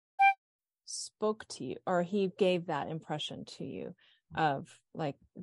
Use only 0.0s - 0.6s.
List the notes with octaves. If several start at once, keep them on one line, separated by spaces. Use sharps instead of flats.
G5